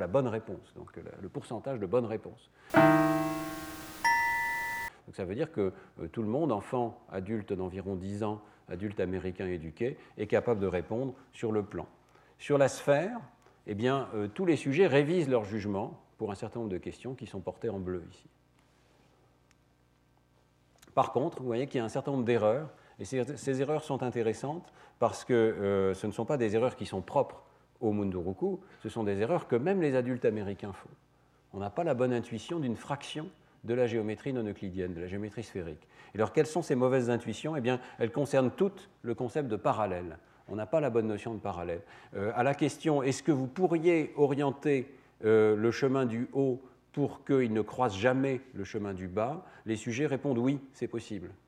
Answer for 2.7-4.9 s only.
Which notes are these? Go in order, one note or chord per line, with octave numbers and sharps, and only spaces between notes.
D#3 E4
A#5 A6 B6